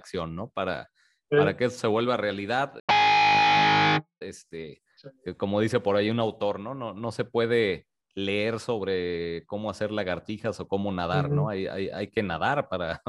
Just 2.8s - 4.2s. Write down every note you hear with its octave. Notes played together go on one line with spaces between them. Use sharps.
D#3 G#4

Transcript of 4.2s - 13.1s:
este, como dice por ahí un autor, ¿no? No, no se puede leer sobre cómo hacer lagartijas o cómo nadar, ¿no? Hay, hay, hay, que nadar para,